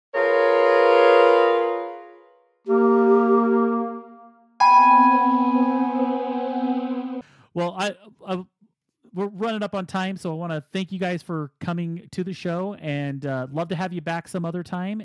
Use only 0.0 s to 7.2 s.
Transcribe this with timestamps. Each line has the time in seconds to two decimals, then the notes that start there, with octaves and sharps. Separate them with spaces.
0.15 F4 G#4 A#4 B4 C#5
2.67 A#3 G4
4.60 B3 C4 G5 G#5 B5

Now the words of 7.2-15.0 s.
Well, I, I we're running up on time, so I want to thank you guys for coming to the show, and uh, love to have you back some other time.